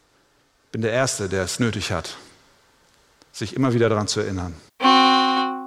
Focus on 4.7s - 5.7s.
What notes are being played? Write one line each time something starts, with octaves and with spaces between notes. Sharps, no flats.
C4 F#4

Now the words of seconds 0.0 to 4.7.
bin der Erste, der es nötig hat, sich immer wieder daran zu erinnern.